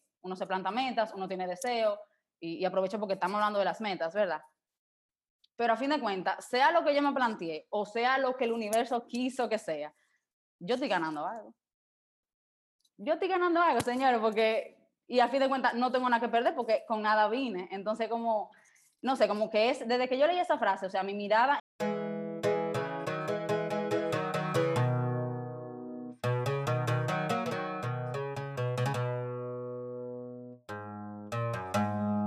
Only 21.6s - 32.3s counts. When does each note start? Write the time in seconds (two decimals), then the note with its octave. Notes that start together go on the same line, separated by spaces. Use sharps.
21.80 E3 G#3
22.43 E3 G#3
22.74 C#3 E3
23.07 D#3 F#3
23.28 E3 G#3
23.49 E3 G#3
23.70 E3 G#3
23.91 E3 G#3
24.12 D#3 F#3
24.34 D#3 F#3
24.54 C#3 E3
24.76 B2 D#3
26.24 B2
26.46 C#3
26.67 B2 D#3
26.87 B2 D#3
27.08 D#3 F#3
27.29 F#3 A#3
27.46 E3
27.51 D#3 F#3
27.83 B2 D#3
28.14 C#3
28.36 C#3
28.57 B2
28.78 B2
28.86 C#3
28.94 B2
30.69 G#2
31.32 A#2
31.54 F#2
31.74 G#2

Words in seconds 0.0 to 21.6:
uno se planta metas, uno tiene deseo, y, y aprovecho porque estamos hablando de las metas, ¿verdad? Pero a fin de cuentas, sea lo que yo me planteé, o sea lo que el universo quiso que sea, yo estoy ganando algo. Yo estoy ganando algo, señores, porque, y a fin de cuentas, no tengo nada que perder porque con nada vine. Entonces, como, no sé, como que es, desde que yo leí esa frase, o sea, mi mirada